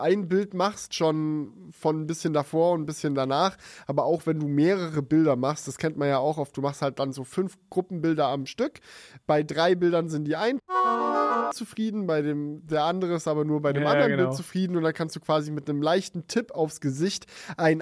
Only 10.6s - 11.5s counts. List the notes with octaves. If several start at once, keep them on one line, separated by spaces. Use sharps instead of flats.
F#4
B4
A#3
D4
G#4
A#3 B4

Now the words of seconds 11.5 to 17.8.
zufrieden, bei dem, der andere ist aber nur bei dem ja, anderen genau. Bild zufrieden und dann kannst du quasi mit einem leichten Tipp aufs Gesicht ein